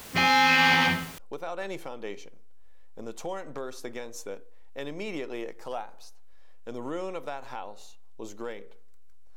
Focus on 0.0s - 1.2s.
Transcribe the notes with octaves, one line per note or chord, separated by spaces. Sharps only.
E2 C4 G#5